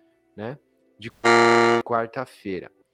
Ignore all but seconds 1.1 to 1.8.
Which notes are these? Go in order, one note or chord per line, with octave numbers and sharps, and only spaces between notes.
A#2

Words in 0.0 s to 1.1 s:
né? De